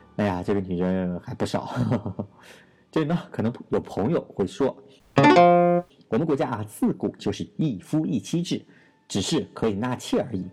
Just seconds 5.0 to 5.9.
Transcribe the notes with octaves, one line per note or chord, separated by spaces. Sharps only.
C#3
D4
F#4
F3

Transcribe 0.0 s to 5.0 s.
哎呀，这个女人还不少。这里呢，可能有朋友会说。